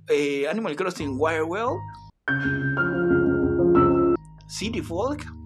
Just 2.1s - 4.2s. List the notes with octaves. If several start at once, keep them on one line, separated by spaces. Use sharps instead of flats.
C#3 G6
C#2
C#3
F3 F6
F3
C#2
C#2
C#2
F3
C#2 E6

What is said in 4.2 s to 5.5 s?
City Folk,